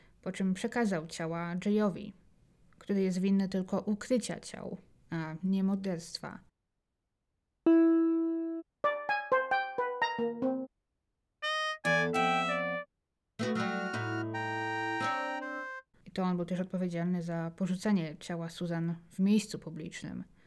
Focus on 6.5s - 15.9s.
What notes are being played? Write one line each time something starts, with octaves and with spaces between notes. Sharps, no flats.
E4
D5
G#5
C5
G5
B4
A#5
A#3
C4
D#5
E2 A4 D5 G#5
F2 E5 F#5 G5
D5
A3 B3 F#4
F#3 G3 F#4 F6
A2 D#4 E4
G5 A#5
C4 D4 C#5
C5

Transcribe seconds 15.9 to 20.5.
I to on był też odpowiedzialny za porzucenie ciała Susan w miejscu publicznym,